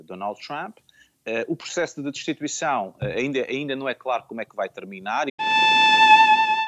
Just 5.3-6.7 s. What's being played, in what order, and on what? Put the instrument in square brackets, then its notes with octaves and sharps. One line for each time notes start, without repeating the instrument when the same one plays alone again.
[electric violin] A5